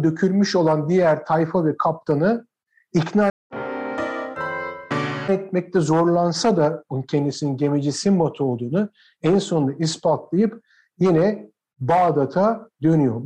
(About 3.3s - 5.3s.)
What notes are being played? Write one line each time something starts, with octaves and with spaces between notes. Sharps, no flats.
D2 C3 C4 D4 A#4
E4 D5 D#5
F2 D#3 C5 C#5 B5 E6
A1 B2 D3 C#4 D6